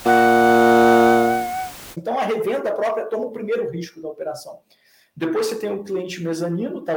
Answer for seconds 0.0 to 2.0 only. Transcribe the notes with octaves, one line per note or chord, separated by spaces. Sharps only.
A#2 F#5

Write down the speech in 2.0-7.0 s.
Então a revenda própria toma o primeiro risco da operação. Depois você tem o cliente mezanino, tá?